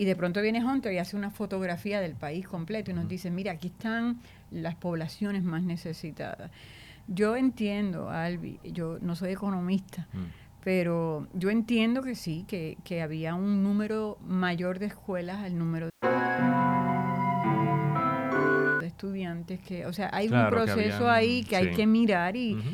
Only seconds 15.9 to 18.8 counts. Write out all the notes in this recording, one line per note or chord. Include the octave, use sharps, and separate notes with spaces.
B2 C4 F#4 G#6
C#3 F#3 G3 B3 F5 B5
A2 D3
B3 C4 E4 E6
D3 G4 C#6 F#6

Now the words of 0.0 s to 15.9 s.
y de pronto viene Hunter y hace una fotografía del país completo y nos mm. dice, mira, aquí están las poblaciones más necesitadas. Yo entiendo, Albi, yo no soy economista, mm. Pero yo entiendo que sí, que, que, había un número mayor de escuelas al número